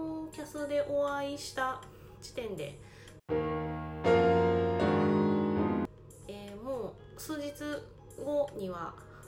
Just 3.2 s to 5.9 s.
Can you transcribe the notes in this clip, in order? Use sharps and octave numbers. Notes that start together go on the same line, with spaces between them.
D#2 D#3 A#3
F#2 F3 A#3 F4 A#4
G#2 D#3 G#3 D4 F#4
F2 F3 G#3 B3 D#4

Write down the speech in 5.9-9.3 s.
えー、もう数日後には